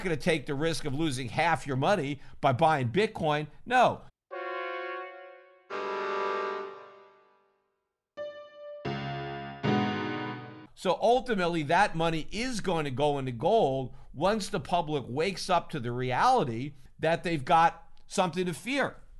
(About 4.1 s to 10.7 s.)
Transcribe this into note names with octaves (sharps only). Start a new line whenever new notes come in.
F4 F#4 C5 C#5
G2 B2 D3 G3 G#3
D5
C#2
G#2 B2 D3 D#3 G#3 B3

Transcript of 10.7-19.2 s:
So ultimately, that money is going to go into gold once the public wakes up to the reality that they've got something to fear.